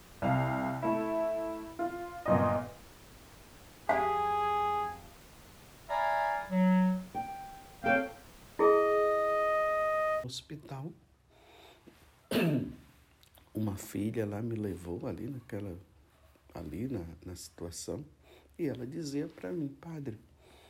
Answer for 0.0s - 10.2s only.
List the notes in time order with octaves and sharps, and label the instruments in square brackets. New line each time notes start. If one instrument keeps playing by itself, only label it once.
[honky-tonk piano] C2 F5
A3 E4
F4
G1 A#2 D#5
[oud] F2 G4 [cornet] G#4 [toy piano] F5
[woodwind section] D5 E5 F5 G#5 A#5 B5
F#3
[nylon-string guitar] G5
[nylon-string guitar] C4 A4 C#5 [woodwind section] F5 G5
[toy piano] E4 G#4 [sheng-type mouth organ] D#5